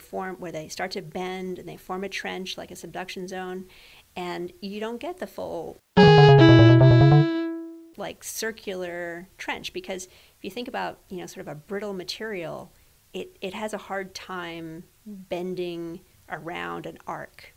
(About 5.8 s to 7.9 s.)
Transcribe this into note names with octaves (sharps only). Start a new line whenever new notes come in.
F#3 G#4
E3
D#3
D3
C#3
C3 E4
B2
A#2
B2
C3 E4
B2
C#3
D3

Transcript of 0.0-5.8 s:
form where they start to bend and they form a trench like a subduction zone and you don't get the full